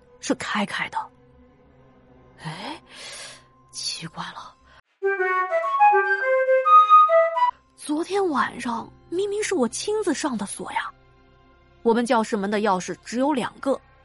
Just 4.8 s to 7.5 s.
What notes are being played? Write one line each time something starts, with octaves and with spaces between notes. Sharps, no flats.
G4
F#4
E5
C#6
G#5
G4
G6
C5
C5
D#6
E5
B5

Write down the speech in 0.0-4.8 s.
是开开的，奇怪了，